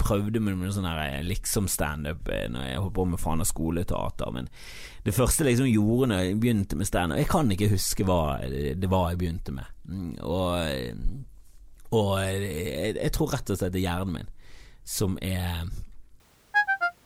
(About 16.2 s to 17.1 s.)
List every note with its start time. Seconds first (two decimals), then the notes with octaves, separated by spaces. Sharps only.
16.55 G#5
16.68 G5
16.82 F5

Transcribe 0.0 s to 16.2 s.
prøvde med noe sånn eh, liksom-standup eh, når jeg holdt på med faen av skoleteater, men det første liksom gjorde når jeg begynte med standup Jeg kan ikke huske hva det var jeg begynte med. Mm, og, og jeg, jeg tror rett og slett det er hjernen min som er